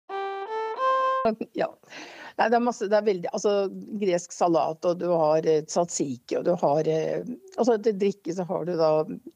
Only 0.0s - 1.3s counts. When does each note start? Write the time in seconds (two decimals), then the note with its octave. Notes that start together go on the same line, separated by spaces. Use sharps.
0.10 G4
0.49 A4
0.77 C5